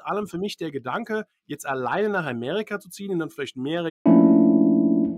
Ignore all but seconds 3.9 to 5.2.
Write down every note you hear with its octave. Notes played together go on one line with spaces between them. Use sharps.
F3 A3 A#3 C#4 D4 E4